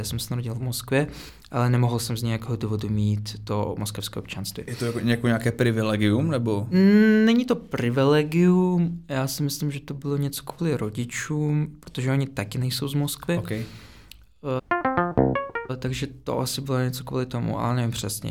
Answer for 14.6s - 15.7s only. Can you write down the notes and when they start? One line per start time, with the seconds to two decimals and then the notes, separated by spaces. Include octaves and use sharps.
14.71 F4
14.85 C4
14.97 F3
15.18 C2
15.35 C#5
15.55 A#4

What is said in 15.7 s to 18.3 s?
takže to asi bylo něco kvůli tomu, ale nevím přesně